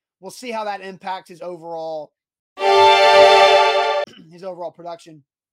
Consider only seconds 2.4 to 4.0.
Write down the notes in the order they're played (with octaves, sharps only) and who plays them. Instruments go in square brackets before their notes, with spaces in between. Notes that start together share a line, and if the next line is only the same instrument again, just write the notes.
[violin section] G4 A4 D5 F5 A5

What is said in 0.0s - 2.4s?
we'll see how that impacts his overall